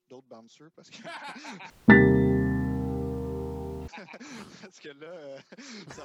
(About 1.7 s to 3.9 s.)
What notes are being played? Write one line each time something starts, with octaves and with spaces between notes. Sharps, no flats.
D#2 C3 G3 A6 B6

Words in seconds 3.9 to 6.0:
parce que là, euh, ça